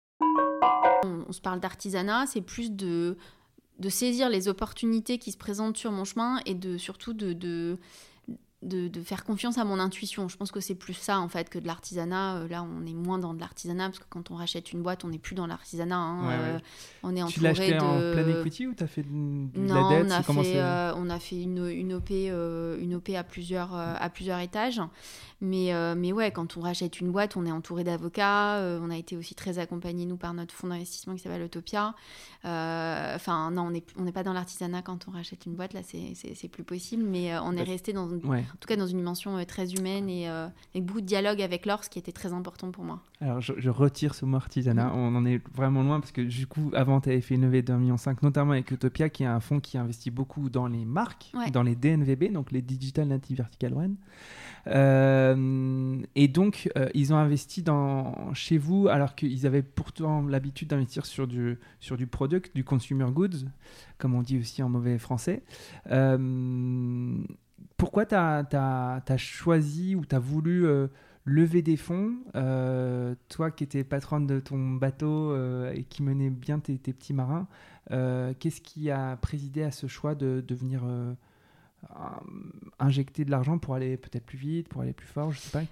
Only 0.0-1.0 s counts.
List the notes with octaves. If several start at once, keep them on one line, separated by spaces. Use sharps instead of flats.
D#4 B5
C#5 C#6
F#5 G#5 A5 B5 C6 D6
C5 C#5 F5 F#5 A#5 B5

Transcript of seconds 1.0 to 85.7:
on, se parle d'artisanat, c'est plus de, de saisir les opportunités qui se présentent sur mon chemin et de surtout de, de de, faire confiance à mon intuition. Je pense que c'est plus ça en fait que de l'artisanat. Euh, là, on est moins dans de l'artisanat parce que quand on rachète une boîte, on n'est plus dans l'artisanat. Hein. Euh, on est tu l'as acheté de... en plein equity ou tu as fait de, non, la dette on a, fait, euh, on a fait une, une OP, une OP à, plusieurs, à plusieurs étages. Mais, mais ouais, quand on rachète une boîte, on est entouré d'avocats. on a été aussi très accompagnés, nous, par notre fonds d'investissement qui s'appelle Utopia. Enfin, non, on n'est on pas dans l'artisanat quand on rachète une boîte. Là, c'est plus possible. Mais on est resté dans en tout cas dans une dimension euh, très humaine et euh, avec beaucoup de dialogue avec l'or, ce qui était très important pour moi. Alors je, retire ce mot artisanat, on en est vraiment loin parce que du coup avant tu avais fait une levée d'un million cinq, notamment avec Utopia qui est un fonds qui investit beaucoup dans les marques, dans les DNVB, donc les Digital Native Vertical Brand. Euh, et donc ils ont investi dans, chez vous alors qu'ils avaient pourtant l'habitude d'investir sur du, sur du product, du consumer goods, comme on dit aussi en mauvais français. Euh, pourquoi tu as, choisi ou tu as voulu euh, lever des fonds euh, Toi qui étais patronne de ton bateau euh, et qui menait bien tes, petits marins, qu'est-ce qui a présidé à ce choix de, devenir venir injecter de l'argent pour aller peut-être plus vite, pour aller plus fort, je sais pas.